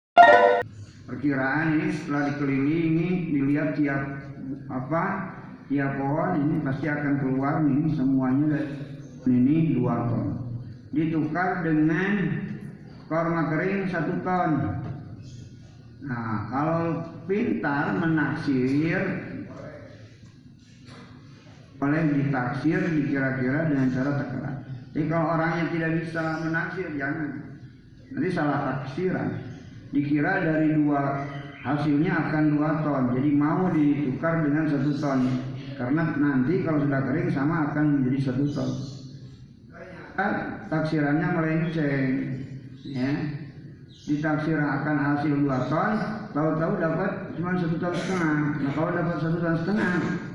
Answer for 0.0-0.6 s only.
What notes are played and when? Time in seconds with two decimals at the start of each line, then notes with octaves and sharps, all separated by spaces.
0.18 F5
0.23 A#5
0.28 D5
0.33 B4